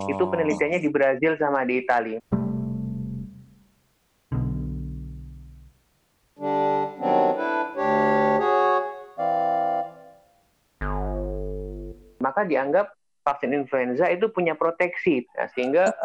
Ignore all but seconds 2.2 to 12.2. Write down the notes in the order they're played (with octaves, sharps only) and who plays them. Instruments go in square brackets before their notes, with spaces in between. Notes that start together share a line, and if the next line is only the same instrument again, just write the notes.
[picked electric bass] E1 C3 G3 A3
B1 B2 D3
[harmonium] D3 G3 D4
D#3 F#3 G3 B3 C4 D4
D4 E4 A4 B4
D2 D4 G4 C#5
F#4 G#4 C#5
[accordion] E3 C4 D5 F5
[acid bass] G1